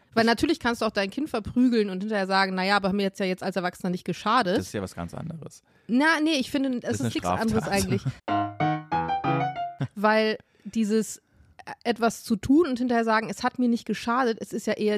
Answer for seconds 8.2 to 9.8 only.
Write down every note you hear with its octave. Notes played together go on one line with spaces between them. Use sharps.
G#2 F5
D#3 F#5
E2 G#5
G5
C#3 E3 G5
F#5
F5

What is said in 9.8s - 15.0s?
weil dieses äh, etwas zu tun und hinterher sagen, es hat mir nicht geschadet, es ist ja eher